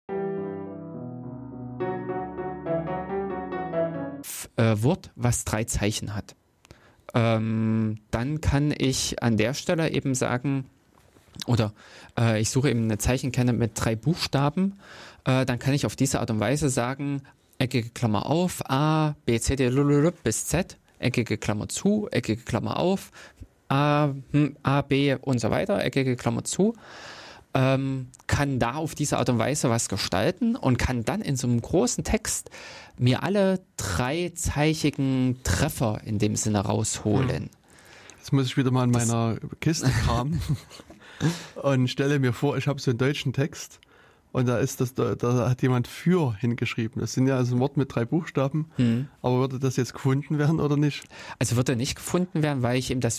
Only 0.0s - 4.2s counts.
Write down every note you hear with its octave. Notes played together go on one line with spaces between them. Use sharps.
E3 G3 G4
G2
E3
B2
C#2
B2
D3 F#3 F#4
D2 F#3 F#4
D3 F#3 F#4
D2 E3 E4
F#3 F#4
D2
G3 G4
C#3
F#3 F#4
E3 F#3 F#4
E3 E4
G2
C#3 C#4